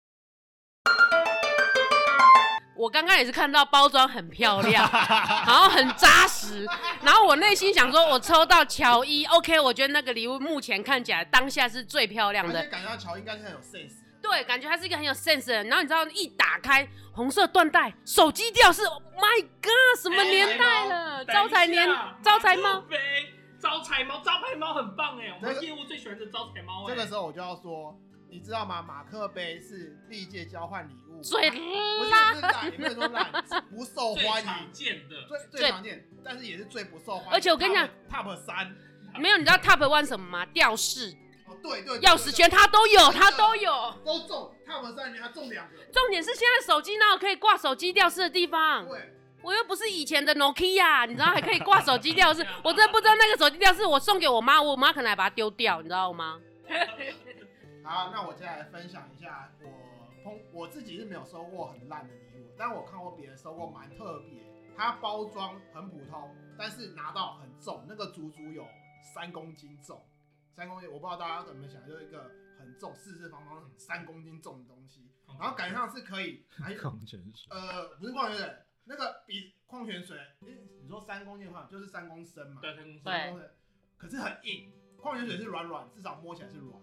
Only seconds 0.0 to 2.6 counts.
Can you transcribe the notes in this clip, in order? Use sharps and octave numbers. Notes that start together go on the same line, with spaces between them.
F6
F6
E4
A5
D5
G6
C5
D5
C#4
C6
A5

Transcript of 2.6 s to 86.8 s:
我刚刚也是看到包装很漂亮，然后很扎实，然后我内心想说，我抽到乔伊，OK，我觉得那个礼物目前看起来当下是最漂亮的，而且感觉到乔伊应该是很有 sense。对，感觉他是一个很有 sense 的人。然后你知道，一打开红色缎带，手机吊饰，My God，什么年代了？欸、招财年，招财猫，招财猫，招牌猫很棒哎！我们业务最喜欢的招财猫。这个时候我就要说，你知道吗？马克杯是历届交换礼物最烂，不是烂，也不能说烂，不受欢迎，最常见的，最最常见，但是也是最不受欢迎。而且我跟你讲，Top 三 没有，你知道 Top One 什么吗？吊饰。对对，钥匙圈他都有，他都有，都中。他们三里面还中两个。重点是现在手机那有可以挂手机吊饰的地方？对，我又不是以前的 Nokia，你知道还可以挂手机吊饰。我真的不知道那个手机吊饰，我送给我妈，我妈可能还把它丢掉，你知道吗？好，那我接下来分享一下我碰我自己是没有收过很烂的礼物，但我看过别人收过蛮特别，它包装很普通，但是拿到很重，那个足足有三公斤重。三公斤，我不知道大家怎么想，就是一个很重、四四方方、三公斤重的东西，然后感觉上是可以。矿泉水？呃，不是矿泉水，那个比矿泉水，哎，你说三公斤的话，就是三公升嘛。对，三公升。可是很硬，矿泉水是软软，至少摸起来是软。